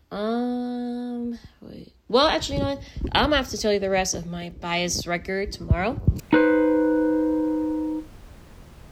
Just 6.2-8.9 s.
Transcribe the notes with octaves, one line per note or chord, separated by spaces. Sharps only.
D#4 B4 C5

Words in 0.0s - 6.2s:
um, wait. Well, actually, you know? I'm gonna have to tell you the rest of my bias wrecker tomorrow.